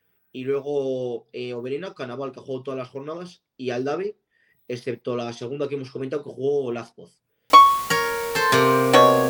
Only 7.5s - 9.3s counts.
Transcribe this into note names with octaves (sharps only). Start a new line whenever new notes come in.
C#6
A#4 C#5
A4 C5
C3 A#3
B2 C#5